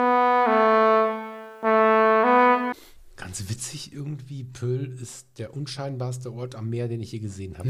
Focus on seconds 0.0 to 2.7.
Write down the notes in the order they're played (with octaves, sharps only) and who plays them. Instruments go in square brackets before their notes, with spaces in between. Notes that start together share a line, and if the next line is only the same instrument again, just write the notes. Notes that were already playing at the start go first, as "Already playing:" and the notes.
Already playing: [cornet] B3
A3
A3
B3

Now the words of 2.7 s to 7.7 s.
ganz witzig irgendwie. Pöhl ist der unscheinbarste Ort am Meer, den ich je gesehen habe.